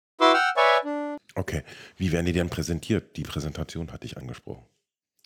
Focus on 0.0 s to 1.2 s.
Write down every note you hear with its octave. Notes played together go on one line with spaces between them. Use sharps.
E4 F#4 B4 C6 D6 E6
F#5 G5 E6 F6
B4 C#5 D5 E5 G#5 C#6
D4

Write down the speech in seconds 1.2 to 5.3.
Okay, wie werden die denn präsentiert? Die Präsentation hatte ich angesprochen.